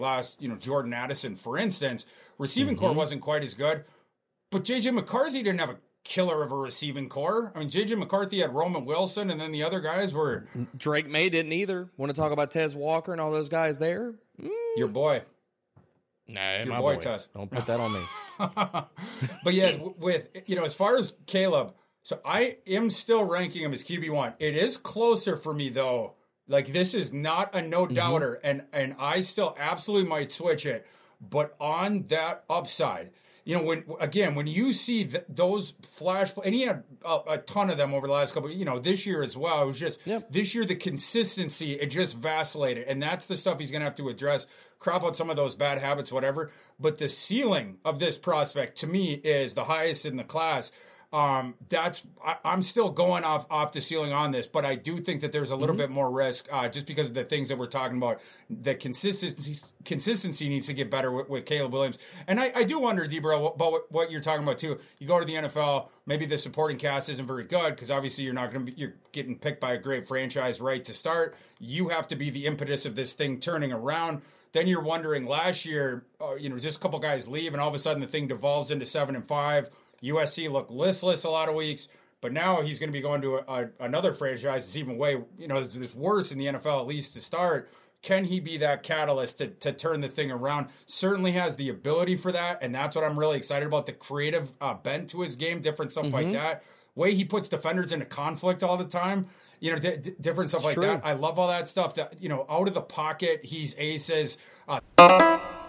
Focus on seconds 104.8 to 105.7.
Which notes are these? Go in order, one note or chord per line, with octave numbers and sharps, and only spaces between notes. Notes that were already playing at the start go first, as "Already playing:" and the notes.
F3
F#3
E4